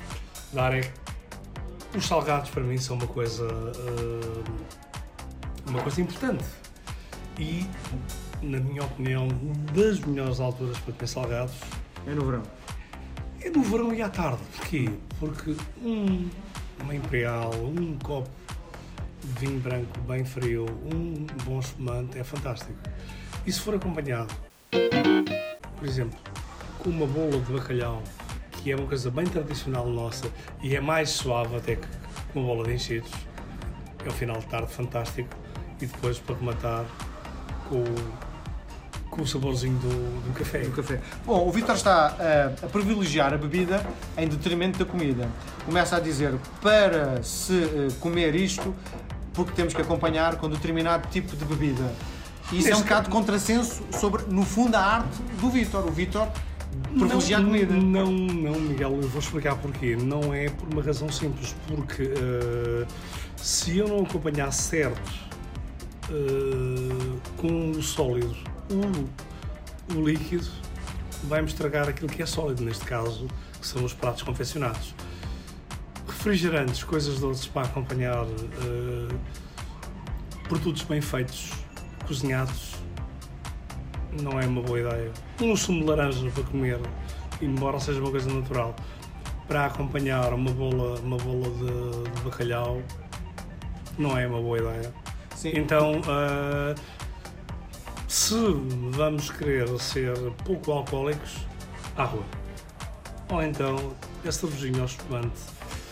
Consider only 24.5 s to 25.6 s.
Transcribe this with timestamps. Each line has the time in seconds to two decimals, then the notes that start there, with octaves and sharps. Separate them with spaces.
24.73 A#3 F4 C5
24.91 C#3 B3 D4 F5
25.04 G3 D#4 F4 F#4 A4
25.26 F4 D#5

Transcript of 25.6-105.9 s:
por exemplo, com uma bola de bacalhau, que é uma coisa bem tradicional nossa e é mais suave até que uma bola de enchidos, é um final de tarde fantástico. E depois para rematar com, com o saborzinho do, do café. do café. Bom, o Vítor está eh, a privilegiar a bebida em detrimento da comida. Começa a dizer para se eh, comer isto, porque temos que acompanhar com determinado tipo de bebida. E isso é um bocado de contrassenso sobre, no fundo, a arte do Vítor. O Vítor privilegia a não, comida. Não, não, Miguel, eu vou explicar porquê. Não é por uma razão simples, porque eh, se eu não acompanhar certo eh, com o sólido o, o líquido, vai-me estragar aquilo que é sólido, neste caso, que são os pratos confeccionados. Refrigerantes, coisas doces para acompanhar, eh, produtos bem feitos, cozinhados, não é uma boa ideia. Um sumo de laranja para comer, embora seja uma coisa natural, para acompanhar uma bola, uma bola de, de bacalhau, não é uma boa ideia. Sim. Então, ah, se vamos querer ser pouco alcoólicos, à rua. Ou então, a cervejinha ao espumante,